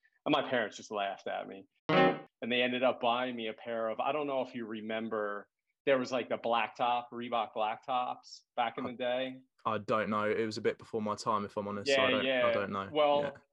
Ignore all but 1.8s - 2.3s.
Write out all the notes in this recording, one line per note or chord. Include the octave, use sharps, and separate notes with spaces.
D#3 F#3 C4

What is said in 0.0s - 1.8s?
And my parents just laughed at me